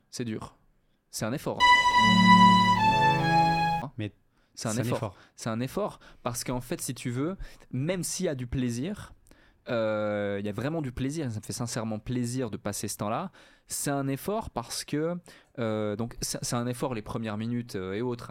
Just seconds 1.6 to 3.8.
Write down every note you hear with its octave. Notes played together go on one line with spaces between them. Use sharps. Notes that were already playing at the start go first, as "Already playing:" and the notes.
Already playing: B5
A2 F#3 B5
C#3 E3 A5
G#5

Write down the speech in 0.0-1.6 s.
C'est dur. C'est un effort.